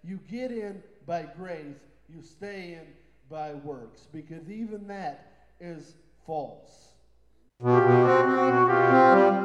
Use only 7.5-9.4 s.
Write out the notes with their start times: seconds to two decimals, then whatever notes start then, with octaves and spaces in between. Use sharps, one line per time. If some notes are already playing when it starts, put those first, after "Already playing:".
7.62 B2
7.73 F4 G4
7.83 B2
8.04 C4 F#4
8.25 C4
8.36 F#4
8.47 B2
8.68 B2 F4 G4
8.89 C4
9.11 G3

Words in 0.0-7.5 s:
you get in by grace, you stay in by works, because even that is false.